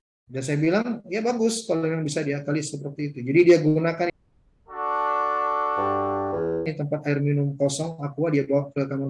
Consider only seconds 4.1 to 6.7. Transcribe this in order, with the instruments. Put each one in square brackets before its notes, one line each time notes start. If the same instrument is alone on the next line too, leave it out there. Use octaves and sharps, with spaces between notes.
[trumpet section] D4 F#4 A4
[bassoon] G2
E2